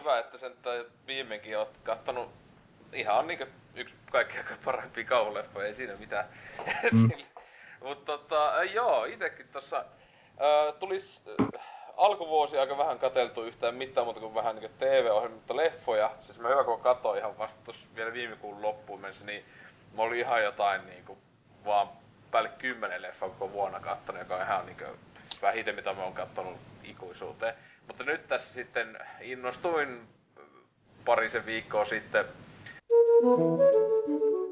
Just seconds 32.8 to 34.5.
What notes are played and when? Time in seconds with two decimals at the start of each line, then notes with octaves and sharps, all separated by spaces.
32.90 A#4
33.07 A#4
33.22 B3
33.37 E3
33.58 C#5
33.73 A4
33.89 A4
34.07 D4
34.20 A4
34.32 F#4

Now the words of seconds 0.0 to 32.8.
hyvä, että sen tai viimeinkin oot kattonut ihan niinku yksi kaikkein parhaimpia kauhuleffoja, ei siinä mitään. Mm. Mutta tota, joo, itekin tossa äh, tulis alkuvuosi aika vähän kateltu yhtään mitään muuta kuin vähän niinku TV-ohjelmia, mutta leffoja. Siis mä hyvä kun katsoin ihan vasta vielä viime kuun loppuun mennessä, niin mä olin ihan jotain niinku vaan päälle kymmenen leffaa koko vuonna kattonut, joka on ihan niinku vähiten mitä mä oon kattonut ikuisuuteen. Mutta nyt tässä sitten innostuin parisen viikkoa sitten,